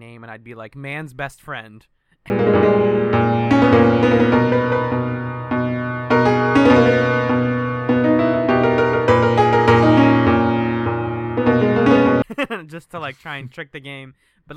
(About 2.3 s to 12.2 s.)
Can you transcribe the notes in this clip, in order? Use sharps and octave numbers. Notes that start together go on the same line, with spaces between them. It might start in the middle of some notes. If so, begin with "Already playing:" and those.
Already playing: A#2 G3 G#3 B3
A#3
G#3
A#2 G3
G#3
A#2
C#4
B3
A#2 A#3
B3
A#3
B3
B2 A#4
B4
B4
B2
B2
B2 A#4
G#4
C#4
B2 B3
A#3
B3
B2
B2 B3
D#4
E4
E4
B2 G4
A#4
A#4
A#4
A#2 B4
A#4
G#4
A#4
A#2 A#4
D#4
C#4
A#2
A#2
B3
B2 A#3
G#3
A#3
C#4
B3
B2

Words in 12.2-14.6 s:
just to like try and trick the game. But